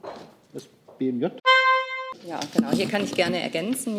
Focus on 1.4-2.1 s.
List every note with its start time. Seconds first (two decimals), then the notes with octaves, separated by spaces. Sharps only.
1.46 C5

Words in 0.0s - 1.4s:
BMJ?